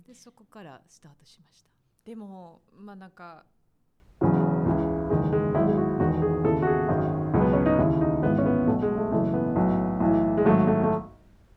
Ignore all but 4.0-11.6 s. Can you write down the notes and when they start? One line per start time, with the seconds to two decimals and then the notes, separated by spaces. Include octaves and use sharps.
4.21 E1 E2 C#3 F#3
4.65 C#2 C#3 E3
5.10 F#1 E2 D#3 G#3
5.32 G#3
5.55 G#1 G#2 F#3 E4
5.67 G#4
5.78 F#4
5.99 E1 E2 D#3 F#4
6.22 G#4
6.45 D#2 C#3 E3 A4
6.62 F#4
6.67 G#4
6.88 G#1 F#2 D#3 F#3
7.34 C#2 B2 F#3
7.41 B3
7.53 C#4
7.66 D#4
7.79 D#2 C#3 E3 E4
8.01 D#4
8.22 G#1 G#2 E3 B3
8.38 C#4
8.46 B3
8.67 B1 B2 F#3 A3
8.82 G#3
8.97 A3
9.11 F#1 F#2 E3 A3
9.34 B3
9.56 B1 A2 F#3
10.00 B1 A2 E3
10.37 G#3
10.45 G#1 G#2 F#3 A3
10.67 A3
10.83 A3